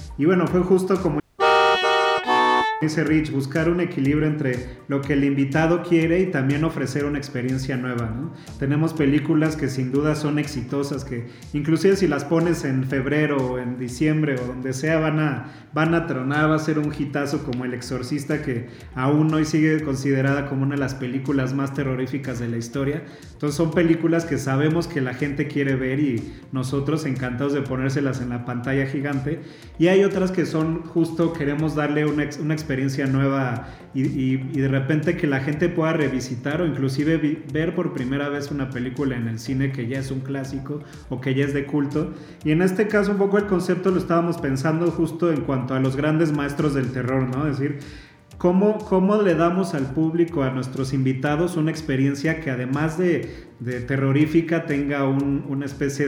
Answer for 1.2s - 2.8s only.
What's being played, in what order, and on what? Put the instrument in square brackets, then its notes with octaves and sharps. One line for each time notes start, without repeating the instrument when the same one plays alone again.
[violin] F#4 [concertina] G4 A#4 D#5
[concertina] G4 A#4 D#5
[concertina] B3 D#4 F#4 [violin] A4